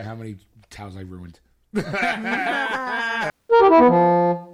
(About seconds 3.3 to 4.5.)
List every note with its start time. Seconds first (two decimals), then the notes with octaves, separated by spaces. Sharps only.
3.52 A#4
3.61 G4
3.70 E4
3.79 B3
3.88 F3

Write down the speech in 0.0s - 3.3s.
how many towels I ruined. because